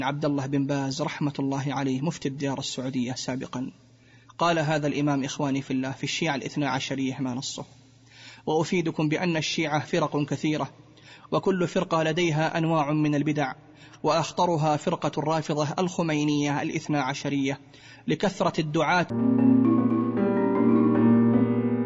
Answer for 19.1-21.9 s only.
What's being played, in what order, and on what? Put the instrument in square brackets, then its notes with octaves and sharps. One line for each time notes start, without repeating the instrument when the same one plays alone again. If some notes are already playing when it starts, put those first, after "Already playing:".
Already playing: [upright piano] A#2 G3
[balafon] C4
[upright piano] A#2 [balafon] C4
[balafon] E4
[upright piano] B3
[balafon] E4
[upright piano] G3
[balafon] C#4
[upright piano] A#2 [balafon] D4
[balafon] E4
D#4
[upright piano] A#2
B3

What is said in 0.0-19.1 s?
عبد الله بن باز رحمة الله عليه مفتي الديار السعودية سابقا. قال هذا الإمام إخواني في الله في الشيعة الاثنى عشرية ما نصه. وأفيدكم بأن الشيعة فرق كثيرة. وكل فرقة لديها أنواع من البدع وأخطرها فرقة الرافضة الخمينية الاثنى عشرية لكثرة الدعاة